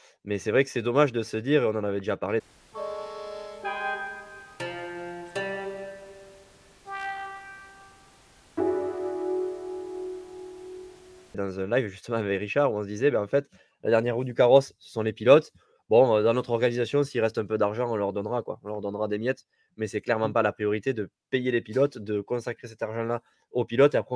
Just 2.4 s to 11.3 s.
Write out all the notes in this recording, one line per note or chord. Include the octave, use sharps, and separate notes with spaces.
G#3 A4 D5 D#5 C#6
G#3 G4 G#4 G5 B5
F3
G3
G4
E4 F#4 G#4 D5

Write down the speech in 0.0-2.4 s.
Mais c'est vrai que c'est dommage de se dire, et on en avait déjà parlé